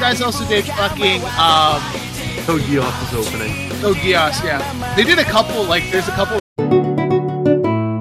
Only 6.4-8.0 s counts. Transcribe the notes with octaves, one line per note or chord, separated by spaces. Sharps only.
D2 D3 F#3 B3 A4
F#4
F#4
E4
F#4
F#4
D4
A2 A3 E4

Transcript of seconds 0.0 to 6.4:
guys also did fucking um, Code Geass is opening. Oh, Geass, yeah. They did a couple, like, there's a couple